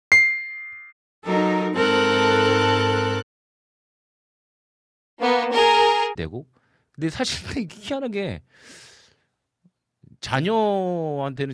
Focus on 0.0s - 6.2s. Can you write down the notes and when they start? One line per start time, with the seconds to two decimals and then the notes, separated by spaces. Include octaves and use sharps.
0.12 C7
1.25 F#3 D#4 A4 A#4
1.74 G#2 C4 A4 A#4 F#6
5.20 A#3 B3
5.52 G#4 A#4